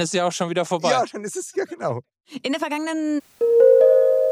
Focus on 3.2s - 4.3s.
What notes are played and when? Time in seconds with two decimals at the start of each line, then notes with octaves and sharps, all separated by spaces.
3.41 A#4
3.60 C5
3.81 D#5